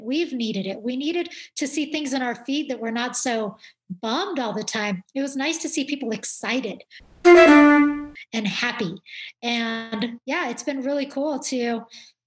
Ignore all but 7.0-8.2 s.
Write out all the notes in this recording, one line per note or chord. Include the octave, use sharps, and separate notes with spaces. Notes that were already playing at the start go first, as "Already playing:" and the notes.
F4
E5
D4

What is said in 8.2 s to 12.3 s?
and happy. And yeah, it's been really cool to